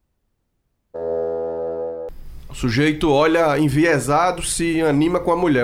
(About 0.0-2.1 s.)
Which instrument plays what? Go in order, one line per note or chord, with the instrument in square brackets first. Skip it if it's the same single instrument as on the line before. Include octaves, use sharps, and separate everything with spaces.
[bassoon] E2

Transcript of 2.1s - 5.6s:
O sujeito olha enviesado, se anima com a mulher.